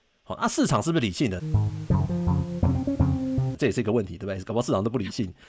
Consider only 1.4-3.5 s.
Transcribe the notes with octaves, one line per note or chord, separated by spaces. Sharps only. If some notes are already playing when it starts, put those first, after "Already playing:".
Already playing: D#3
G#2
F#2 C#3 F3
D#3
F3
F2 C#3
F2 C3 A#3 C#4
C4
C#4
F2 C#3 C4
C3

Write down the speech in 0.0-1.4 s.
好，那市场是不是理性的？